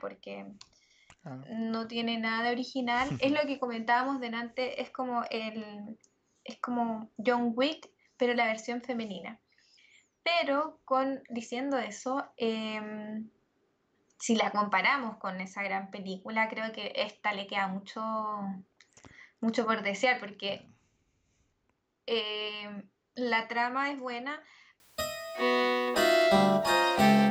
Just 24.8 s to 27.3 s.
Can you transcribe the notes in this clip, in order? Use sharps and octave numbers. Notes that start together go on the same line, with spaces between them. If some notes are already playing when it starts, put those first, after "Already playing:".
D#5 E5
B3 F#4
D#4 F4 F#4 E5 F5
D2 G3
C#4 F4 C5 D#5 A#5
C#2 C4 G4 A4 E5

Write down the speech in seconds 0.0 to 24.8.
porque Claro. no tiene nada de original. Es lo que comentábamos delante, es como el, es como John Wick, pero la versión femenina. Pero con diciendo eso, em, si la comparamos con esa gran película, creo que esta le queda mucho, mucho por desear, porque em, la trama es buena,